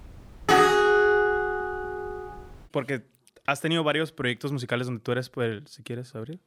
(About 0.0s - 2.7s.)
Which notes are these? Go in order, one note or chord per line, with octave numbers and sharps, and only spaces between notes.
F#4 G#4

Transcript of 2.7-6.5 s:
Porque has tenido varios proyectos musicales donde tú eres, pues, si quieres abrir.